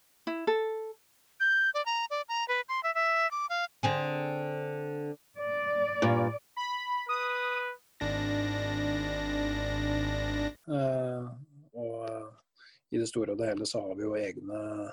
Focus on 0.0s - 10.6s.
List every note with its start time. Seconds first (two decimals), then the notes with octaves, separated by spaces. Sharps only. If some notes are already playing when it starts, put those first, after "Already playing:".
0.27 E4
0.47 A4
1.40 G6
1.74 D5
1.86 A#5
2.10 D5
2.29 A#5
2.48 B4
2.69 C6
2.83 E5
2.95 E5
3.31 D6
3.50 F5
3.83 D3 C4 G#4
5.38 D5
6.02 G2 A#2
6.56 B5
7.09 B4 D#6
8.00 G#1 D4 A#6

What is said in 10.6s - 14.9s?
Uh, og i det store og det hele så har vi jo egne